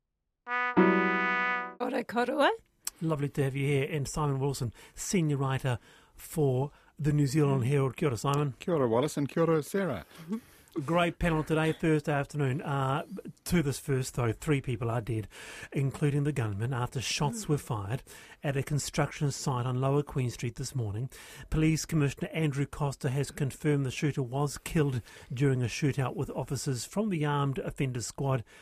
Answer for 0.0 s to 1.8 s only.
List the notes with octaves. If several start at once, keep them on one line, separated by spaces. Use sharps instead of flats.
B3
F#3 G3 B3 E4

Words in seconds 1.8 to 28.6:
ora korua. Lovely to have you here. And Simon Wilson, senior writer for the New Zealand Herald. Kia ora, Simon. Kia ora, Wallace, and kia ora, Sarah. Mm-hmm. Great panel today, Thursday afternoon. Uh, to this first, though, three people are dead, including the gunman, after shots were fired at a construction site on Lower Queen Street this morning. Police Commissioner Andrew Coster has confirmed the shooter was killed during a shootout with officers from the Armed Offenders Squad